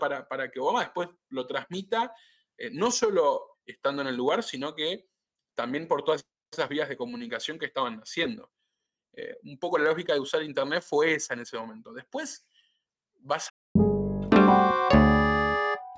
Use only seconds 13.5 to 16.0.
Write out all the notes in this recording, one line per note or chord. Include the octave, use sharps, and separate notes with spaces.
G1 G#4
G3 A3 D4 F#4 C5 D6
F#5 G5 B5
D2 G#4 C#5 D5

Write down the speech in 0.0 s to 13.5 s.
para, que Obama después lo transmita, eh, no solo estando en el lugar, sino que también por todas esas vías de comunicación que estaban haciendo. Eh, un poco la lógica de usar Internet fue esa en ese momento. Después vas